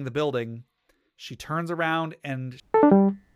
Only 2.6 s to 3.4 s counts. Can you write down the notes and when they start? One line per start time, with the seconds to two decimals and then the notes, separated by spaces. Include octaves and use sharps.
2.74 A4
2.83 D4
2.91 G3